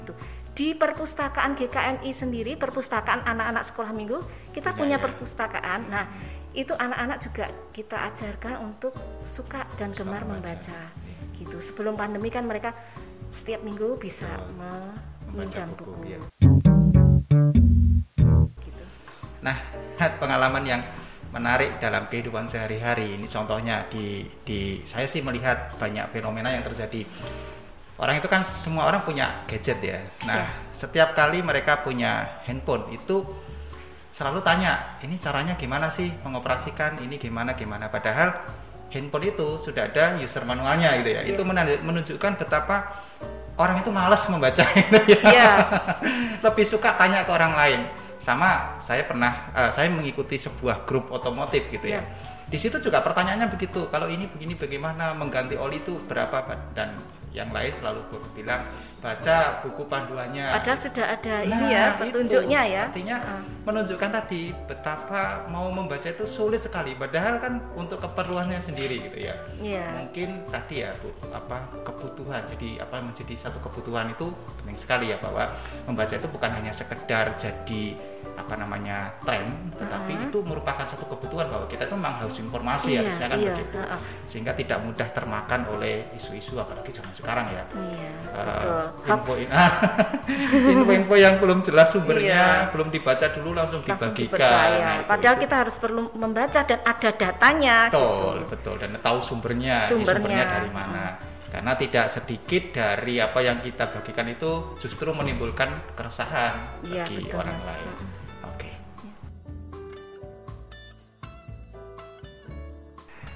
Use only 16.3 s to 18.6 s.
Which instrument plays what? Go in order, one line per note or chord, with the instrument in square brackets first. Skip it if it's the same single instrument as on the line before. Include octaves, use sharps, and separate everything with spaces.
[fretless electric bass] D#1 F#2 C#3 C4
B1 D#3 F#3 G3
C#2 F#2 C#3 F#3
D3
B1 E2 A#3
E1 D#2 A#2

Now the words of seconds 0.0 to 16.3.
itu. Di perpustakaan GKMI sendiri, perpustakaan anak-anak sekolah minggu, kita punya ya. perpustakaan. Nah, itu anak-anak juga kita ajarkan untuk suka dan suka gemar membaca. membaca gitu sebelum pandemi kan mereka setiap minggu bisa meminjam buku, buku ya.